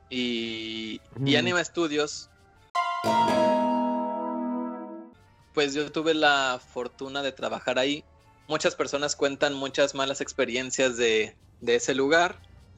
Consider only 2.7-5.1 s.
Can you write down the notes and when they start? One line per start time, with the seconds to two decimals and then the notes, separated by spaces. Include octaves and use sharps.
2.75 F5 B5 C6
3.04 E3 E5 A#5
3.28 G#3 B3 E4 G#5 A#5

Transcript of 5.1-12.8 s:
pues yo tuve la fortuna de trabajar ahí. Muchas personas cuentan muchas malas experiencias de, de ese lugar.